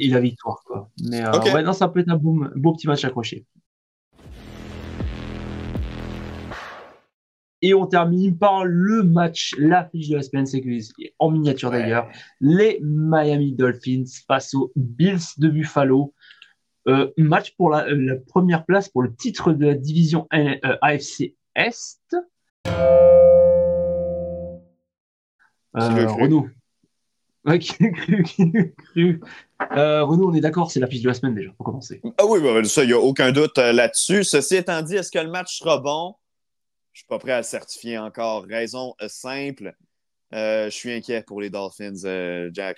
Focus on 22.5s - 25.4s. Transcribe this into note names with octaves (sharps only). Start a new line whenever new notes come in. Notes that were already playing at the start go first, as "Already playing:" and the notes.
E2 F3